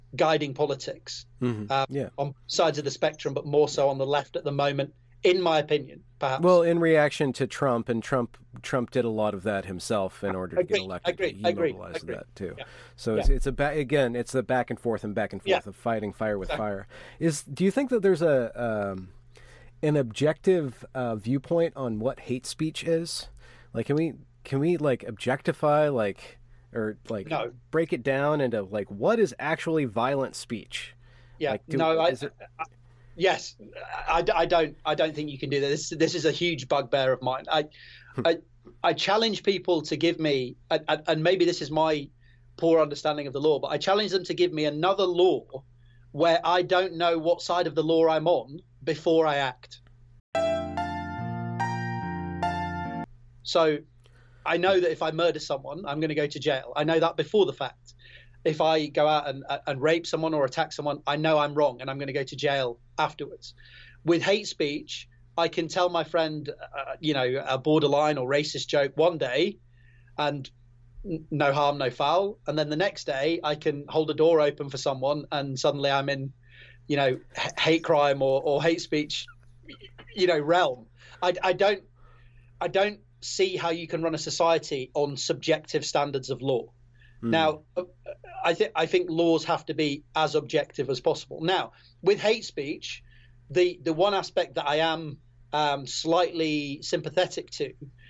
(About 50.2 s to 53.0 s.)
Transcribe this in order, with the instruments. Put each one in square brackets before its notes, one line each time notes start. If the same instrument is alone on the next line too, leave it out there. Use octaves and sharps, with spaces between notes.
[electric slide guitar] F2 D3 A3 D4 F4 [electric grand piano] E5 G5
[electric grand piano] F5 A5
[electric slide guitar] A#2 F3 A#3
[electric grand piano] G5 A#5
[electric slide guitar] F2 D3 F3
[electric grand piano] F5 A5
[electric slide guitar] E3 A#3 C#4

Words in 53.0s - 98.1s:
So I know that if I murder someone, I'm going to go to jail. I know that before the fact. If I go out and, and rape someone or attack someone, I know I'm wrong and I'm going to go to jail afterwards. With hate speech, I can tell my friend, uh, you know, a borderline or racist joke one day, and no harm, no foul, and then the next day I can hold a door open for someone, and suddenly I'm in, you know, hate crime or, or hate speech, you know, realm. I, I don't, I don't see how you can run a society on subjective standards of law. Mm. Now, uh, I think I think laws have to be as objective as possible. Now, with hate speech, the the one aspect that I am um, slightly sympathetic to